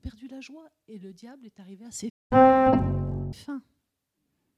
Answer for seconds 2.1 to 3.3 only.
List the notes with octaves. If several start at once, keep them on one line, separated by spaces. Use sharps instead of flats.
C4
F#1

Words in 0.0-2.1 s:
perdu la joie et le diable est arrivé à ses